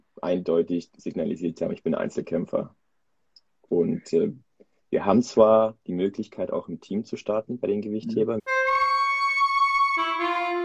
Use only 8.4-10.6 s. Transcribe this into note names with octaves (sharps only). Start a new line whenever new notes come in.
C5
C#6
E4
F4